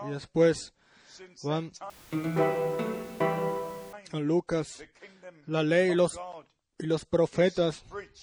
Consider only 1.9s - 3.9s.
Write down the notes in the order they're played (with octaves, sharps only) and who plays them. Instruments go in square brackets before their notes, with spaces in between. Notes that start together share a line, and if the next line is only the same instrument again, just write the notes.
[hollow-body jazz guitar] D#3
E3
[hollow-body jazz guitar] D#3 F#3 [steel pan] G4 B4 E5 B5
[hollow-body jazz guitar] F#3 A3
[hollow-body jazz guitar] E3 G3 [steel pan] G4 B4 E5 B5